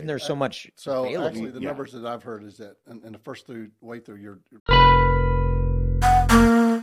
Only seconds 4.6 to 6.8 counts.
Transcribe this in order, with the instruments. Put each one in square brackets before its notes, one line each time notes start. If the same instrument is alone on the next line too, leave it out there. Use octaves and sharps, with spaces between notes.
[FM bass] F1 [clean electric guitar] A#4 B4 B5
[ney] F#5
A#3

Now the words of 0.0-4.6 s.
and there's so much So available. actually, the Yeah. numbers that I've heard is that in, in the first through, way through, you're you're